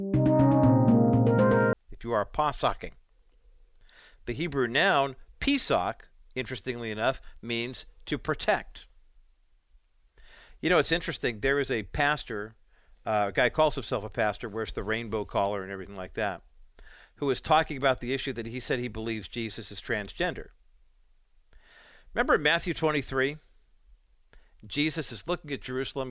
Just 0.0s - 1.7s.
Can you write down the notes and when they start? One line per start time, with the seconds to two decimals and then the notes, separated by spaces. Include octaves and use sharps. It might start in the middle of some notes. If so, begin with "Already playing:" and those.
Already playing: G3
0.14 C3 D#4
0.26 D#4
0.39 C3 C#4
0.51 D#4
0.63 A#2 C4
0.88 G#3 A#3
1.13 A#2 C4
1.27 A#4
1.38 G#3 C5
1.51 A#4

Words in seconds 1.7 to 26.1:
If you are pasaching, the Hebrew noun pesach, interestingly enough, means to protect. You know, it's interesting. There is a pastor, uh, a guy calls himself a pastor, wears the rainbow collar and everything like that who was talking about the issue that he said he believes Jesus is transgender. Remember in Matthew 23? Jesus is looking at Jerusalem.